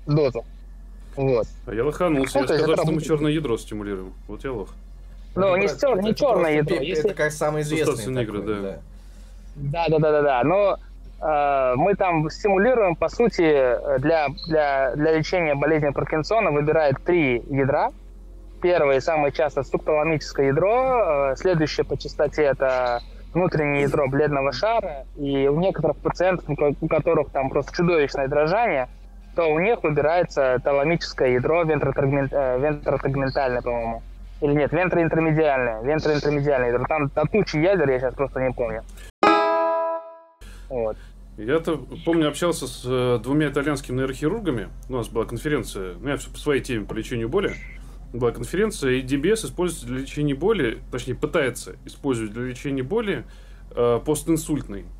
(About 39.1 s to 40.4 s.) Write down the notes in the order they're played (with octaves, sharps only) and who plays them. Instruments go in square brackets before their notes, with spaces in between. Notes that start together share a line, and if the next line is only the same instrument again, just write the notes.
[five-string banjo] E4 G#4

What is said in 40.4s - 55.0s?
Вот. Я-то, помню, общался с э, двумя итальянскими нейрохирургами. У нас была конференция, ну, я все по своей теме по лечению боли. Была конференция, и DBS используется для лечения боли, точнее, пытается использовать для лечения боли э, постинсультный.